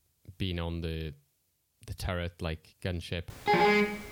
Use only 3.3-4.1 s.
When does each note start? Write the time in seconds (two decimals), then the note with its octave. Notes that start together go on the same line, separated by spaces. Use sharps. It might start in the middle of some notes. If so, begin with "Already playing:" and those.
3.48 G#4
3.53 F3
3.59 G#4
3.65 G#3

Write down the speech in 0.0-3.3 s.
being on the the turret like gunship.